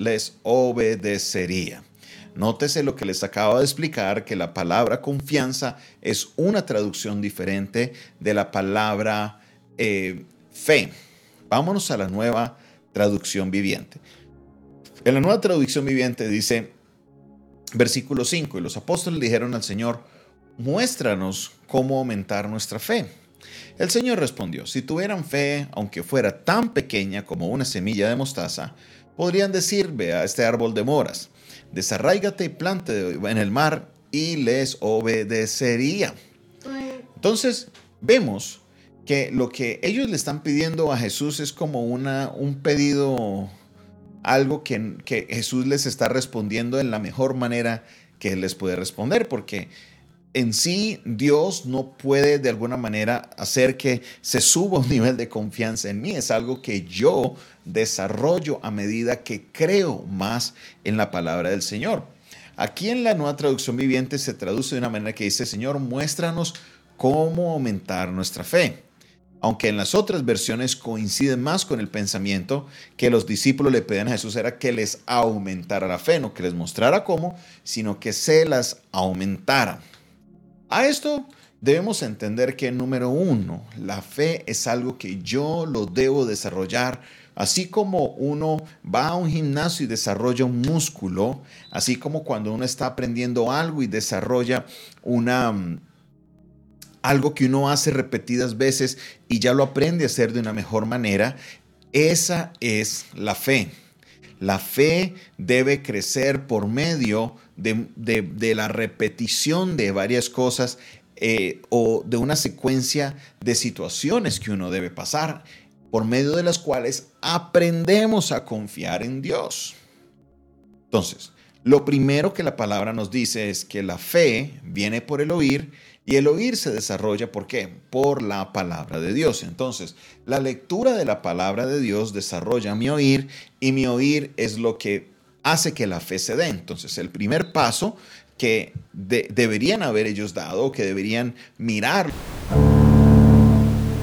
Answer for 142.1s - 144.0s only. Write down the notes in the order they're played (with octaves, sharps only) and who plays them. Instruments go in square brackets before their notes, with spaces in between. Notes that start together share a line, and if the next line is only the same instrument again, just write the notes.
[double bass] A1 D2